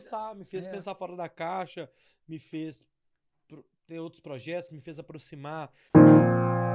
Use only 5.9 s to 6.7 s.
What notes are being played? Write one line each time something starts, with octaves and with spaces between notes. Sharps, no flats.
A#2 D#3 F3 C4